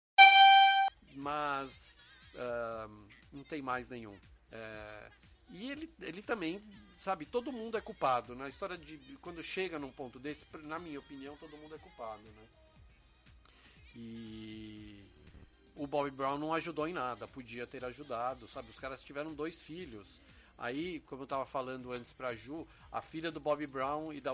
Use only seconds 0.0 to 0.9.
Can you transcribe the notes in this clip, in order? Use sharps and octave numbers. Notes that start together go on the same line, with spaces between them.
G5